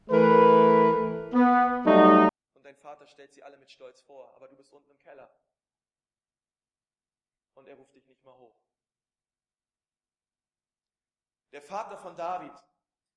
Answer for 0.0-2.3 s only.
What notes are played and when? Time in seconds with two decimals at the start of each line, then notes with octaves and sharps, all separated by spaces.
0.10 E3 A3 A#4 B4
1.34 B3
1.86 F#3 G3 A3 D#4